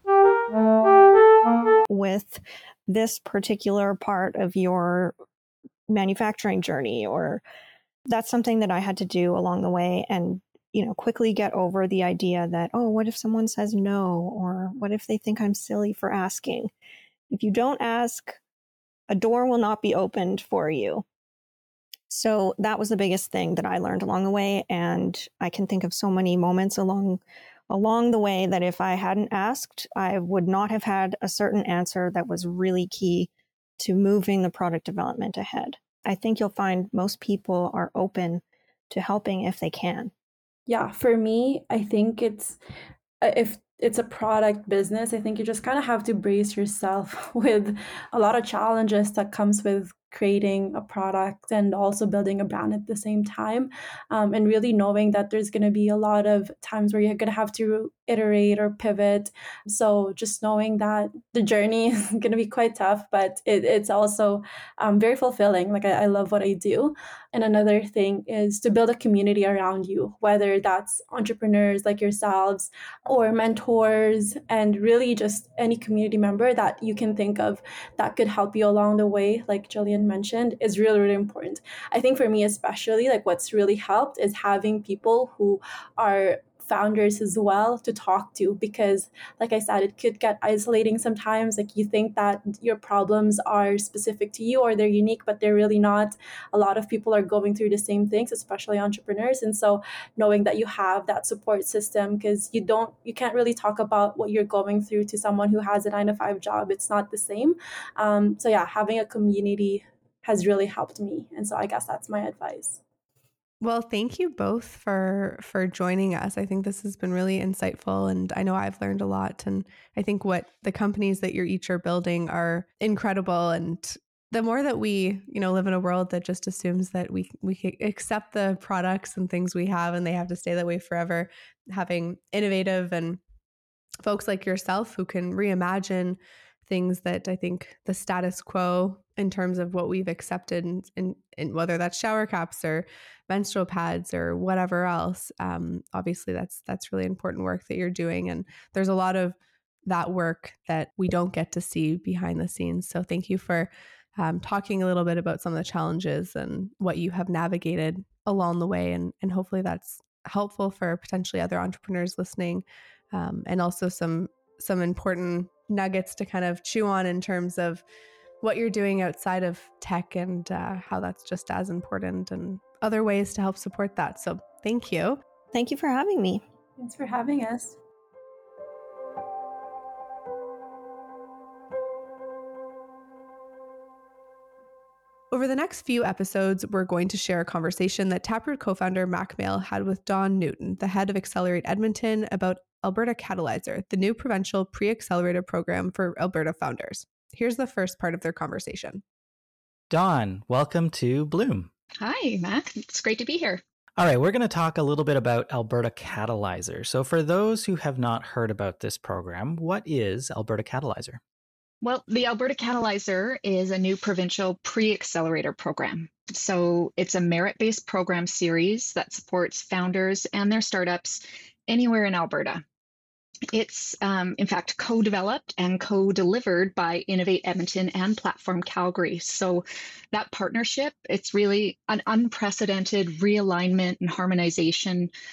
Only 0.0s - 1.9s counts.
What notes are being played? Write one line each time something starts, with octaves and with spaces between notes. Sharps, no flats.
G4
A#4
A3
G4
A4
A#3
A4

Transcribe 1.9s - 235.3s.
with this particular part of your manufacturing journey or that's something that I had to do along the way and you know quickly get over the idea that oh what if someone says no? Or what if they think I'm silly for asking? If you don't ask a door will not be opened for you. So that was the biggest thing that I learned along the way and I can think of so many moments along along the way that if I hadn't asked I would not have had a certain answer that was really key to moving the product development ahead. I think you'll find most people are open to helping if they can. Yeah, for me, I think it's uh, if it's a product business, I think you just kind of have to brace yourself with a lot of challenges that comes with creating a product and also building a brand at the same time um, and really knowing that there's going to be a lot of times where you're going to have to iterate or pivot. So just knowing that the journey is going to be quite tough but it, it's also um, very fulfilling. Like I, I love what i do. And another thing is to build a community around you whether that's entrepreneurs like yourselves or mentors and really just any community member that you can think of that could help you along the way like gillian mentioned is really really important. I think for me especially like what's really helped is having people who are founders as well to talk to because like i said it could get isolating sometimes. Like you think that your problems are specific to you or they're unique but they're really not. A lot of people are going through the same things especially entrepreneurs. And so knowing that you have that support system because you don't you can't really talk about what you're going through to someone who has a nine to five job. It's not the same. Um, so yeah having a community has really helped me. And so I guess that's my advice. Well, thank you both for for joining us. I think this has been really insightful and I know I've learned a lot and I think what the companies that you're each are building are incredible and the more that we, you know, live in a world that just assumes that we we accept the products and things we have and they have to stay that way forever, having innovative and folks like yourself who can reimagine things that I think the status quo in terms of what we've accepted and, whether that's shower caps or menstrual pads or whatever else um, obviously that's that's really important work that you're doing. And there's a lot of that work that we don't get to see behind the scenes. So thank you for um, talking a little bit about some of the challenges and what you have navigated along the way. And, and hopefully that's helpful for potentially other entrepreneurs listening um, and also some some important nuggets to kind of chew on in terms of what you're doing outside of tech and uh, how that's just as important and other ways to help support that. So thank you. Thank you for having me. Thanks for having us. Over the next few episodes, we're going to share a conversation that Taproot co founder Mack Male had with Don Newton, the head of Accelerate Edmonton, about Alberta Catalyzer, the new provincial pre accelerator program for Alberta founders. Here's the first part of their conversation. Don, welcome to Bloom. Hi, Mack. It's great to be here. All right, we're going to talk a little bit about Alberta Catalyzer. So, for those who have not heard about this program, what is Alberta Catalyzer? Well, the Alberta Catalyzer is a new provincial pre accelerator program. So, it's a merit based program series that supports founders and their startups anywhere in Alberta. It's, um, in fact, co developed and co delivered by Innovate Edmonton and Platform Calgary. So, that partnership, it's really an unprecedented realignment and harmonization